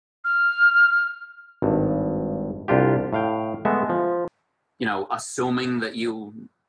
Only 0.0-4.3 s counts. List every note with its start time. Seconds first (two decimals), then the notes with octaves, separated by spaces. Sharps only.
0.24 F6
1.62 G#1 G2
2.68 C2 D4 F4 G4
3.13 A2 F5 G5
3.65 G#3 A3 B3 E5
3.89 F3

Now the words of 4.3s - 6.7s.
you know assuming that you